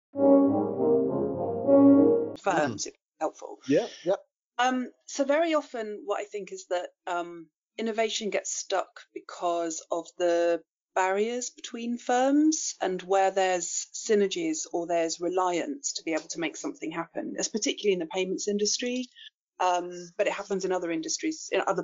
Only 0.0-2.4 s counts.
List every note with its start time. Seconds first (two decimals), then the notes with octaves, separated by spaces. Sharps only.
0.16 G#2 G3 A#3 C#4
0.46 G#2 G3 A#3
0.75 C3 D#3 A#3
1.05 F2 C#3 F3 G#3
1.34 G2 F3 A#3
1.64 A#2 G3 A#3 C#4
1.94 G#2 F3 A#3